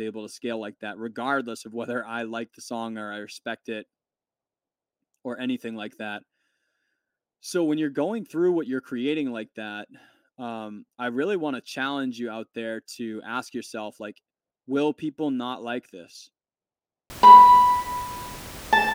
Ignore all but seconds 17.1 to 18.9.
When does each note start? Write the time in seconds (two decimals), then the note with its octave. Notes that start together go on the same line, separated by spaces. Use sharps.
17.23 B5
18.73 A5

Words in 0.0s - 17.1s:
able to scale like that regardless of whether I like the song or I respect it or anything like that. So when you're going through what you're creating like that, um, I really want to challenge you out there to ask yourself, like, will people not like this?